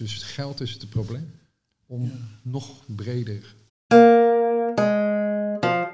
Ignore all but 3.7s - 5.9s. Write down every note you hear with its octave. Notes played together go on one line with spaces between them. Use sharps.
A#3
G#3
F3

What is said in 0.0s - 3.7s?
Dus het geld is het probleem om nog breder